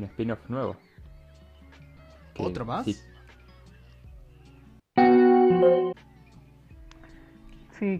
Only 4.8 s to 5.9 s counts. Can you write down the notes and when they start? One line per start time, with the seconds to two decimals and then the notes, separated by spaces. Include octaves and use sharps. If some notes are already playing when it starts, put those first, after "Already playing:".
4.98 B3 F#4 F#5 G5
5.50 F3
5.62 C5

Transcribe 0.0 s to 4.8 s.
spin-off nuevo. Que ¿Otro más? sí,